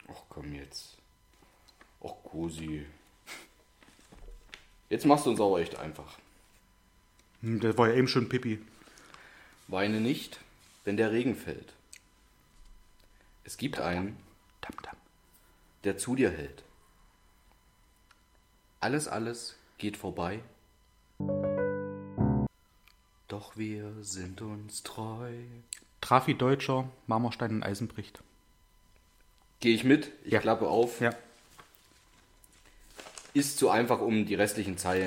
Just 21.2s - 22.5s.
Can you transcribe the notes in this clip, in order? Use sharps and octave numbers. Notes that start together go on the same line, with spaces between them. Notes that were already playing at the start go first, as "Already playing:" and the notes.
Already playing: G2 D3
C#5
C#5
B4
C#2 B2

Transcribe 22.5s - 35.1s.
Doch wir sind uns treu. Trafi Deutscher, Marmorstein und Eisen bricht. Gehe ich mit, ich Ja. klappe auf. Ja. Ist zu einfach, um die restlichen Zeilen.